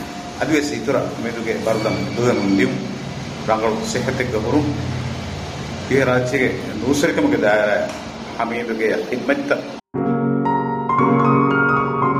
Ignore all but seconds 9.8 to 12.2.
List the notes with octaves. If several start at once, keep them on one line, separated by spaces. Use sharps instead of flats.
C#3 F#3 A#3
A#5
C6
C#3 F#3 A#3 C#6
C#6
D#6
F6
D#6
C#6
C#3 F#3 C6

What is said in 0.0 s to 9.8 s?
අදවස් ඉතුර මේදුගේ බරුදන් දුදන් දියුම්. රංගල සෙහතෙක් ගහුරු. ඒ රාජ්‍යයේ නූසරිකමක දායරය හමීදුගේ හිම්මත්ත